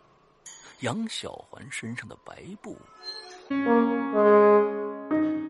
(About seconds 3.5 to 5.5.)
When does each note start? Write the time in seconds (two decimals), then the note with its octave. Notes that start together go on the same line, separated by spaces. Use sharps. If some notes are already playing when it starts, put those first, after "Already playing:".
Already playing: C#4
3.66 A#3
4.14 G#3
5.11 D#4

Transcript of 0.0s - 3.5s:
杨小环身上的白布。